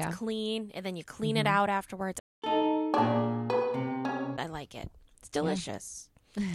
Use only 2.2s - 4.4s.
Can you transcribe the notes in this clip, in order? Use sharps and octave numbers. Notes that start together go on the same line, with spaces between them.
D#4 A4
A#2 D4 G#4
B4
C3
C#4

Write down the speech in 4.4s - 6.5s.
I like it. It's delicious.